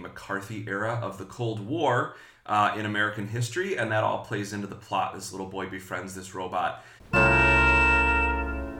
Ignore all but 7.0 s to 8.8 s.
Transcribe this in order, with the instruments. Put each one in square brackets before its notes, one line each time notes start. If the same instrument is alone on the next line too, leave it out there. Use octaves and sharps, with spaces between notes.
[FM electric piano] C2 [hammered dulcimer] A2 C#3 F4 [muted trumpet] A#4 [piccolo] E7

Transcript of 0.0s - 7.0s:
McCarthy era of the Cold War uh, in American history, and that all plays into the plot. This little boy befriends this robot,